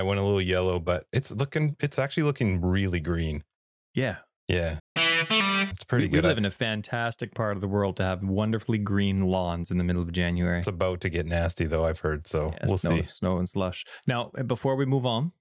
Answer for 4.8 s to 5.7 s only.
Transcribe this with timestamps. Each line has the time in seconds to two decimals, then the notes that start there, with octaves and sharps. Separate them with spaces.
4.98 E3
5.31 A3
5.41 G3